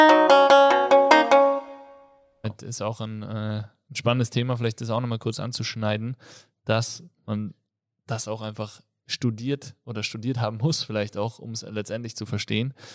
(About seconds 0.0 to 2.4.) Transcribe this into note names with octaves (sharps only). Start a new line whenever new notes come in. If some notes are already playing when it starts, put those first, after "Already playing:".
Already playing: D#4
F#3
C#4
C#4
B2
C#4
A#3 D#4
C#4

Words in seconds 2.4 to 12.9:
Vielleicht ist auch ein, äh, ein spannendes Thema, vielleicht das auch nochmal kurz anzuschneiden, dass man das auch einfach studiert oder studiert haben muss, vielleicht auch, um es letztendlich zu verstehen.